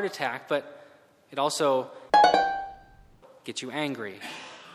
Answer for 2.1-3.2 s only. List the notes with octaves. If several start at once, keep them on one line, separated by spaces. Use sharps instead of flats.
G#5
F#5
G5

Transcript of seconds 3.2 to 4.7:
gets you angry.